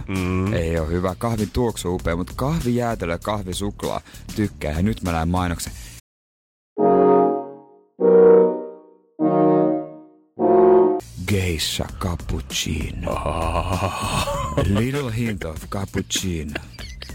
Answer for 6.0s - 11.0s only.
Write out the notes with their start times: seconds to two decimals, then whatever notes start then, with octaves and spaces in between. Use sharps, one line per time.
6.78 C#3 F#3 A#3 D#4 G#4
7.98 F#3 B3 D#4 G4 A#4
9.19 D#3 F#3 A#3 D#4
10.39 A2 F3 A#3 D#4 F#4